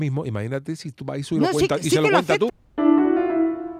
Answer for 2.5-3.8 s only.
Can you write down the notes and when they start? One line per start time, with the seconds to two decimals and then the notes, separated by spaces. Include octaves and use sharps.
2.78 D4 E4
2.97 E4 F#4
3.16 F4
3.30 E4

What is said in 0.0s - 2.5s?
mismos, imagínate si tú vas y, lo No, sí, cuentas que- y sí se lo que lo cuentas tú.